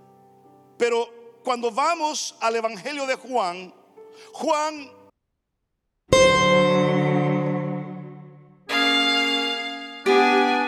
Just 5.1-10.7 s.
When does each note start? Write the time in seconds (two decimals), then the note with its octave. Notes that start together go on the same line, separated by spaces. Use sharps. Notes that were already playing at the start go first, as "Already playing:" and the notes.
6.13 D3 F#3 C5
8.69 A#3 C#4 G#4 F5
10.06 B3 D4 G4 G#5